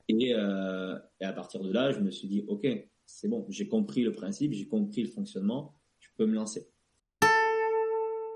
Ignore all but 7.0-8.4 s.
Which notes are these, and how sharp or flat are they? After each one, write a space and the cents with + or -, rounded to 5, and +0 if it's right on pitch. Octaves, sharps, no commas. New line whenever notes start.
A4 +15